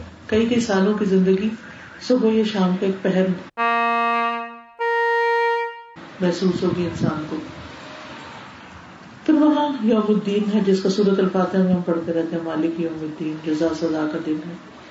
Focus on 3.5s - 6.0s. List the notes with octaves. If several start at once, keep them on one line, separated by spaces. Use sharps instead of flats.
A#3
A#4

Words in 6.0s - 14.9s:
محسوس ہوگی انسان کو۔ پھر وہاں یوم الدین ہے، جس کا صورت الفاتح میں ہم پڑھتے رہتے ہیں، مالک یوم الدین جزا سزا کا دن ہے۔